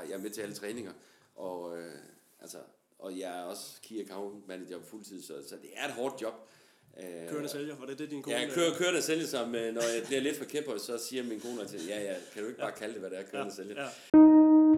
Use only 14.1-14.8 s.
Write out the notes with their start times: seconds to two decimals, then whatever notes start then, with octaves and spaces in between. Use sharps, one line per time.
14.14 D#4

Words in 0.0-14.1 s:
Jeg er med til alle træninger, og, øh, altså, og jeg er også key account manager fuldtid, så, så det er et hårdt job. Kørende sælger, var det det, din kone? Ja, kører, kørende sælger, som når jeg bliver lidt for kæmper, så siger min kone til, ja, ja, kan du ikke bare kalde det, hvad det er, kørende ja, sælger?